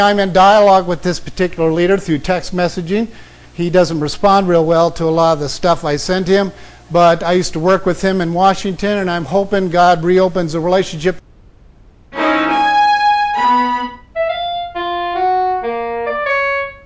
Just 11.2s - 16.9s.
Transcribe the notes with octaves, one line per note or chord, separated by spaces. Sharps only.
F3 C#4 D#4 E4
G#5
B3 B5
E5
F5
F4
F#4
A#3
D5
C#5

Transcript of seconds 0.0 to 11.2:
I'm in dialogue with this particular leader through text messaging. He doesn't respond real well to a lot of the stuff I send him, but I used to work with him in Washington, and I'm hoping God reopens a relationship